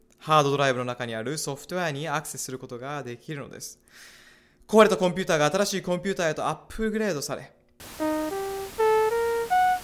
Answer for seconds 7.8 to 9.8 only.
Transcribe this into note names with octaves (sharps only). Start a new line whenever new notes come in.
D#4
G4
A4
A#4
F#5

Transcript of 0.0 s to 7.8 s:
ハードドライブの中にあるソフトウェアにアクセスすることができるのです。壊れたコンピューターが新しいコンピューターへとアップグレードされ、